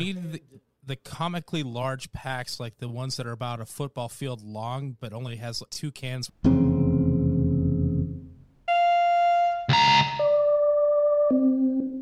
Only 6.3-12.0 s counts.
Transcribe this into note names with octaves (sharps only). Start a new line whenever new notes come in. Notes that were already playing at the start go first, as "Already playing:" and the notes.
F1 E2 C#3 C4
F5
C#2 A#5
D5
C4